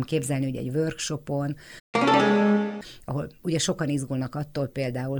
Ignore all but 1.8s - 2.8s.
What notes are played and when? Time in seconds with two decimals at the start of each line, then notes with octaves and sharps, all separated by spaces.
1.95 A#3
2.01 C#4
2.07 A4
2.14 G3
2.20 G#3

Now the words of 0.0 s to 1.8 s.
képzelni, hogy egy workshopon,